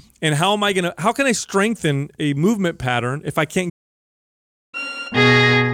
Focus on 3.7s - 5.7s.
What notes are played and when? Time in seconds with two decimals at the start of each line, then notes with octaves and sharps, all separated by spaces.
4.76 F6
5.14 B2 G#4 A#6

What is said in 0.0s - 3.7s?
And how am I gonna how can I strengthen a movement pattern if I can't